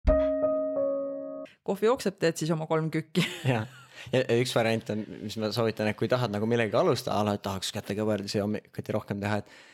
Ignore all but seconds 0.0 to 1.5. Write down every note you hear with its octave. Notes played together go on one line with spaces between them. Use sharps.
C#4 D#5
D#5
C#5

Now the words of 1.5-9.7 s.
kohvi jookseb, teed siis oma kolm kükki. jah, ja üks variant on, mis ma soovitan, et kui tahad nagu millegagi alustada, alati tahaks kätekõverdusi hommikuti rohkem teha, et.